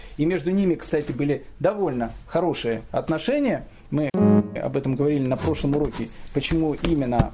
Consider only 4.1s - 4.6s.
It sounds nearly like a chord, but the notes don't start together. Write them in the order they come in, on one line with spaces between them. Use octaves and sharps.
F#3 G#3 G#2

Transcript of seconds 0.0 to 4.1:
и между ними, кстати, были довольно хорошие отношения. Мы